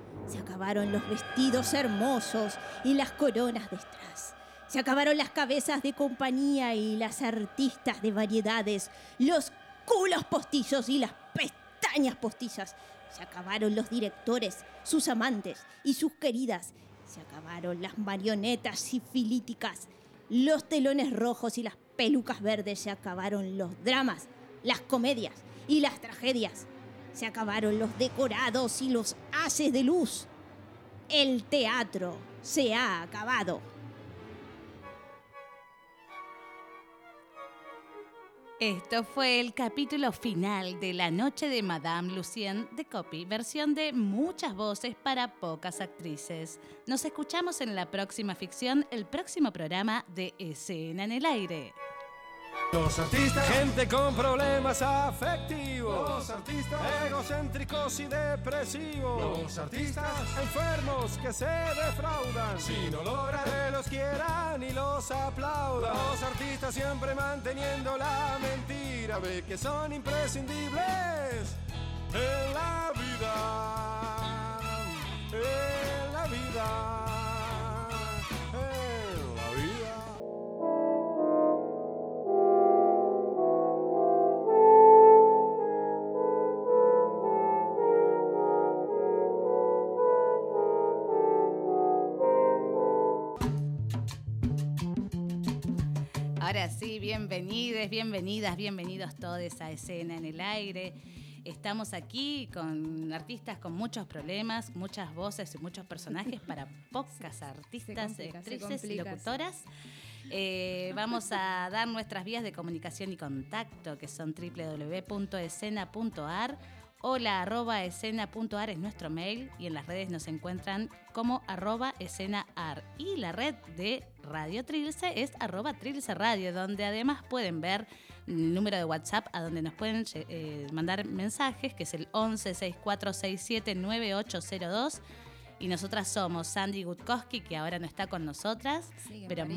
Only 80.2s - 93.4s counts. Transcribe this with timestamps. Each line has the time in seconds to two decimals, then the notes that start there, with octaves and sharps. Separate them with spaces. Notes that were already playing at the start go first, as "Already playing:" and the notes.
Already playing: A#2 F3 G#3
80.58 D4 E4
81.13 A2 E3 G#3 B3 D#4 F4
82.24 B2 G#3 C4 F4 G4
83.35 E3 A3 C4 E4 F#4
83.90 F4 G4
84.45 E3 G#3 C4 G4 A4
85.56 D#3 G#3 C4 G#4 A#4
86.11 A4 B4
86.65 A2 F3 G#3 A4 B4
87.21 G4 A4
87.77 D#3 F#3 B3 G#4 A#4
88.31 G#4 A#4
88.87 A2 F#3 B3 G#4 A#4
89.42 A4 B4
89.97 A2 E3 G#3 A4 B4
90.52 G#4 A#4
91.08 D#3 F#3 B3 G4 A4
91.63 F#4 G#4
92.18 C3 D#3 G#3 A#4 C5
92.73 A4 B4